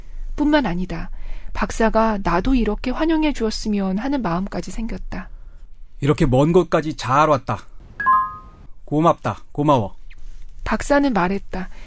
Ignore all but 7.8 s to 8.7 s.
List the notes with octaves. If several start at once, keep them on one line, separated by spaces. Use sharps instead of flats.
G#6
C6
D#6